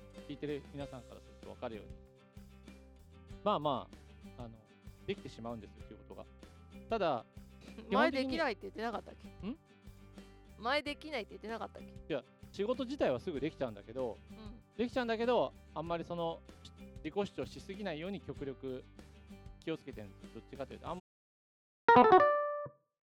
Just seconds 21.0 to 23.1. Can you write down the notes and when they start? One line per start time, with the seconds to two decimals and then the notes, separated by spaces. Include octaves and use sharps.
21.88 A#4
21.96 B3
22.04 A4
22.12 F#4
22.20 D5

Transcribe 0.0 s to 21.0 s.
聞いてる皆さんからすると分かるように。まあまああのできてしまうんですよ仕事が。ただ前できないって言ってなかったっけ？ん？前できないって言ってなかったっけ？仕事自体はすぐできちゃうんだけどうん。できちゃうんだけどあんまりその自己主張しすぎないように極力気をつけてるんですどっちかというとあん。